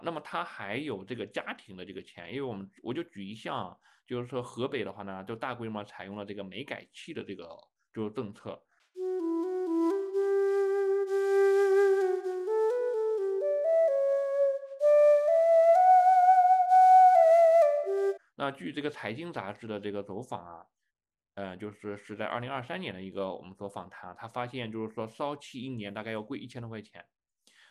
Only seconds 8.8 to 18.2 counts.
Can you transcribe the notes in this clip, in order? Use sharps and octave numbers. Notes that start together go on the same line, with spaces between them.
F#4
E4
F#4
E4
G4
G4
G4
F#4
F#4
A4
B4
A4
G4
D5
E5
C#5
D5
E5
F#5
F#5
E5
D5
G4